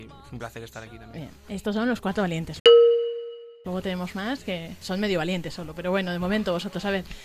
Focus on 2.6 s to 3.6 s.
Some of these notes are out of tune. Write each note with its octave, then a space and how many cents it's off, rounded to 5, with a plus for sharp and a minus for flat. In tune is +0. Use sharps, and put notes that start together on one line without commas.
A#4 +10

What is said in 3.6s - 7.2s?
Luego tenemos más que son medio valientes solo. Pero bueno, de momento vosotros, a ver,